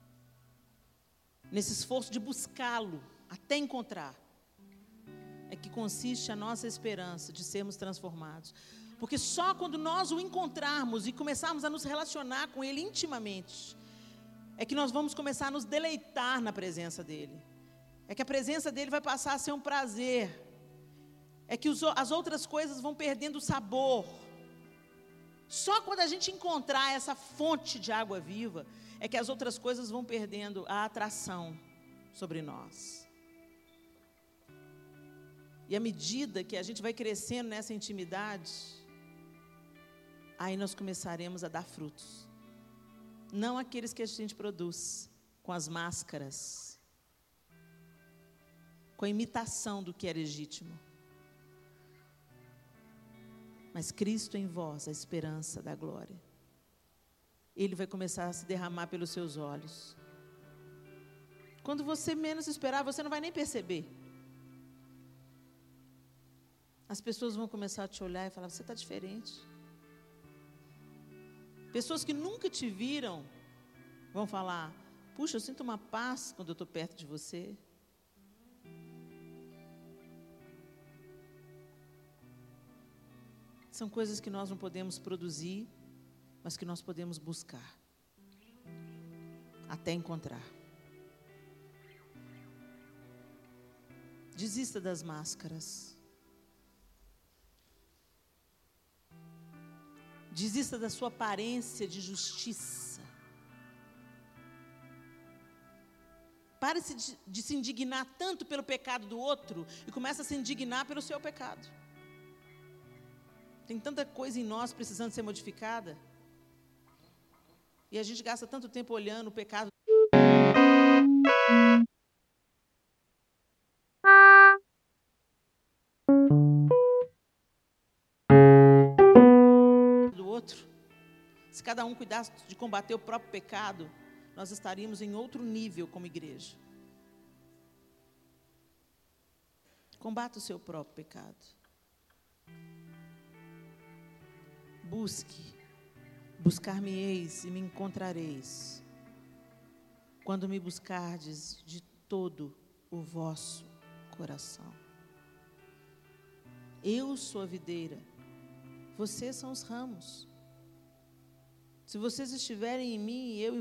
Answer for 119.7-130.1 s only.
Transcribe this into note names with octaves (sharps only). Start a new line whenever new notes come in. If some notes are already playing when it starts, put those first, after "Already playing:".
A4
C#3 F#3 G#3 B3
B3 C#4 C5 D#5
B4 C#5 E5
A#3
G4
C#4
D3
B4
C#3
G4
B3